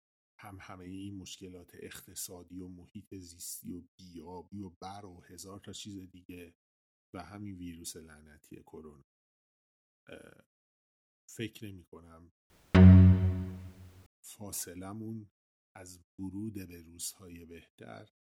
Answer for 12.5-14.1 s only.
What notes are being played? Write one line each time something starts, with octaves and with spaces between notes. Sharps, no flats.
F#2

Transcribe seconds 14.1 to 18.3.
فاصلمون از ورود به روزهای بهتر